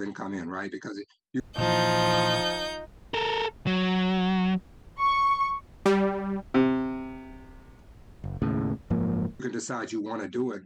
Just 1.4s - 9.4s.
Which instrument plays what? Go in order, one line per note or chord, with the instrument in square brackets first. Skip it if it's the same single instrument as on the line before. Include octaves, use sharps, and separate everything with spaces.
[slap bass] A#2 E3 [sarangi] F3 [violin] D#4 G6
[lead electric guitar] A4 A#4
F#3
[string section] C#6
[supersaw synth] G3
[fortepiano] C3
[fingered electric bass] F#1
D#2 A2 C#3
F#1 G#2 F3 A#3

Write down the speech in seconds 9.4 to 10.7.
can decide you want to do it,